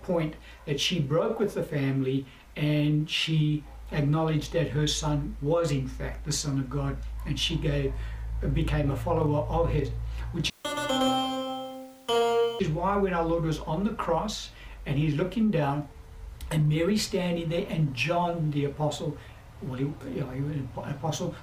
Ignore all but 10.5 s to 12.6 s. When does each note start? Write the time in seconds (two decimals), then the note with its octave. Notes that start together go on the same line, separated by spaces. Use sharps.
10.65 D4
10.77 D4
10.89 C4
11.01 C4
12.09 A#3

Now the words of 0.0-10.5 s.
point that she broke with the family and she acknowledged that her son was in fact the Son of God, and she gave became a follower of his. Which